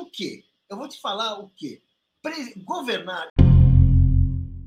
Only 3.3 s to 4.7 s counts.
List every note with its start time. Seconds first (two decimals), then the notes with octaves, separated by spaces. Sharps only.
3.39 E1 F2 C3